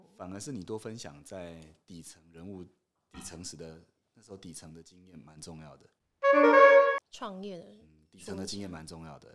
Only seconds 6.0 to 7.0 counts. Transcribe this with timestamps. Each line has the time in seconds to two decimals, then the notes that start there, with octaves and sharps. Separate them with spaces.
6.23 C#5
6.33 D4
6.43 A#4
6.53 C#5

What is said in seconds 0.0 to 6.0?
反而是你多分享在底层人物、底层时的那时候底层的经验蛮重要的。